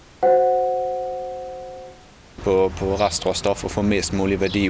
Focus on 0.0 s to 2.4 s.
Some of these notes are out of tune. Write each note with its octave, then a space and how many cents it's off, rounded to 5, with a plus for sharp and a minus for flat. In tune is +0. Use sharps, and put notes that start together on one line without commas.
F#4 +0 C5 +0 F#5 -10